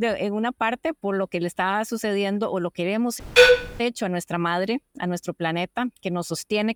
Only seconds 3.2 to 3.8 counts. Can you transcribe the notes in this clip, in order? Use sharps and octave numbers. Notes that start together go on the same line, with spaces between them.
B4